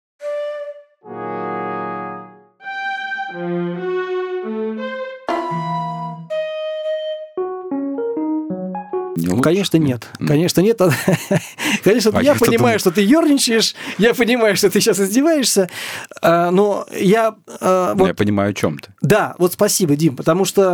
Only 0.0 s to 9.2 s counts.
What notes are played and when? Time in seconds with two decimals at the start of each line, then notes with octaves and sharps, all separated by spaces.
0.21 D5
1.05 A#2 D#3 F#3 A#3 F#4 G#4
2.65 G5
3.31 F3
3.79 F#4
4.43 A3
4.79 C5
5.29 E4 F4 B5
5.50 E3 A#3
6.30 D#5
6.84 D#5
7.37 F#4
7.71 C#4
7.98 A#4
8.17 D#4
8.50 F#3
8.75 G#5
8.93 F#4